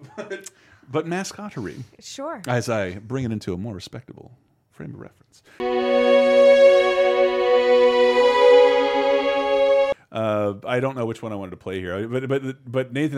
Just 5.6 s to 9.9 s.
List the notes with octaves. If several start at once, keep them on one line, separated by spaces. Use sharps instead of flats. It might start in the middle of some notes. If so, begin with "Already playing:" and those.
Already playing: B3 F#4
C#5
B3 F#4
B4
C#4 G#4
C#5